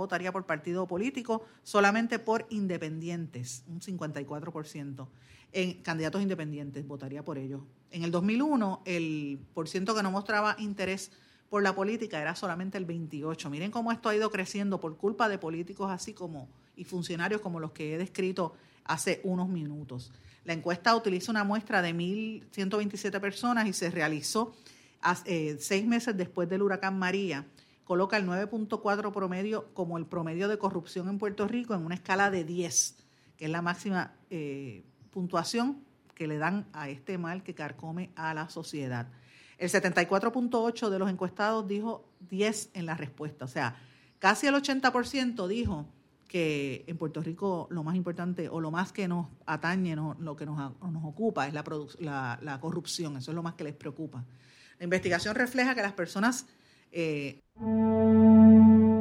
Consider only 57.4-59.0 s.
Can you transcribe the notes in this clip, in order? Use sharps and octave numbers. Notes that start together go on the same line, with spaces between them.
G2 A3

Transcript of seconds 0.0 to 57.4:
votaría por partido político, solamente por independientes, un 54%. En candidatos independientes votaría por ellos. En el 2001, el porciento que no mostraba interés por la política era solamente el 28. Miren cómo esto ha ido creciendo por culpa de políticos así como y funcionarios como los que he descrito hace unos minutos. La encuesta utiliza una muestra de 1.127 personas y se realizó eh, seis meses después del huracán María, coloca el 9.4 promedio como el promedio de corrupción en Puerto Rico en una escala de 10, que es la máxima eh, puntuación que le dan a este mal que carcome a la sociedad. El 74.8 de los encuestados dijo 10 en la respuesta, o sea, casi el 80% dijo que en Puerto Rico lo más importante o lo más que nos atañe, lo que nos, nos ocupa es la, la, corrupción, eso es lo más que les preocupa. La investigación refleja que las personas eh,